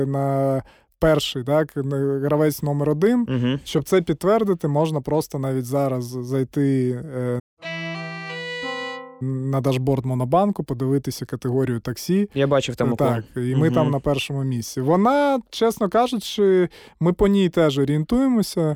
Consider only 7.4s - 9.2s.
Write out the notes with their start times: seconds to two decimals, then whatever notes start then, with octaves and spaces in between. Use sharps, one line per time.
7.62 E3 E4
7.95 G4
8.29 B4
8.63 C4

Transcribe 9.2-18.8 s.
на дашборд Монобанку, подивитися категорію таксі. Я бачив там Так, і ми угу. там на першому місці. Вона, чесно кажучи, ми по ній теж орієнтуємося.